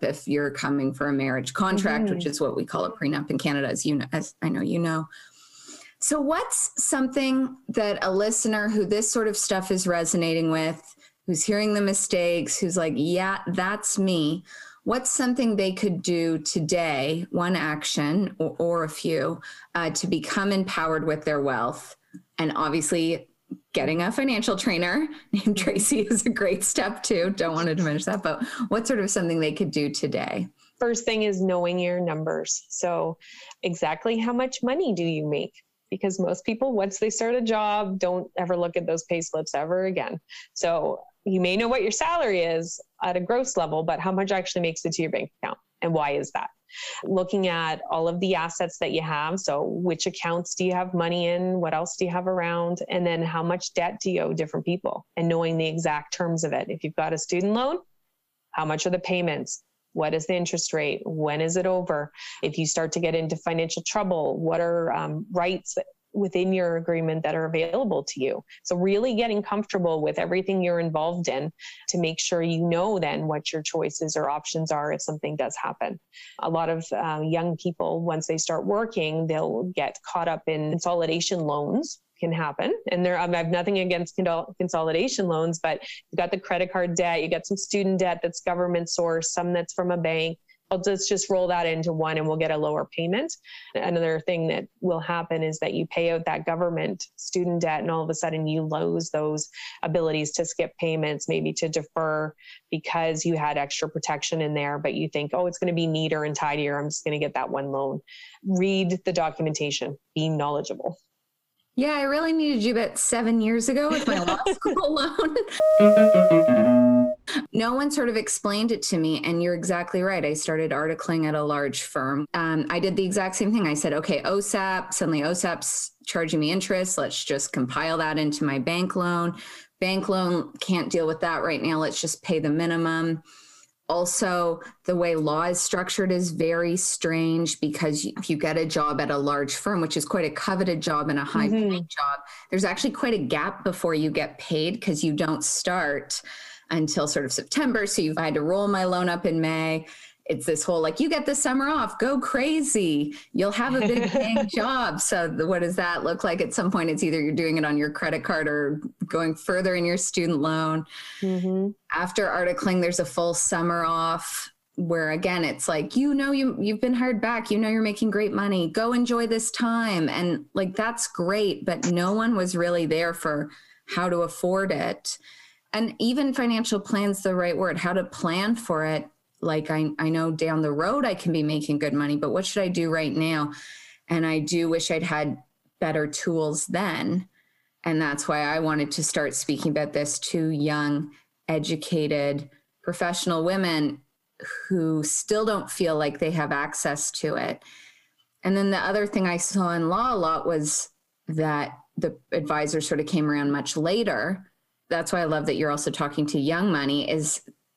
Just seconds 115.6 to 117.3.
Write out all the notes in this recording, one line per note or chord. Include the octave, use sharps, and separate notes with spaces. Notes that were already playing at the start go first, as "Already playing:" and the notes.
Already playing: D#5
G#3
A3
F#3
E3
B2
A2
B2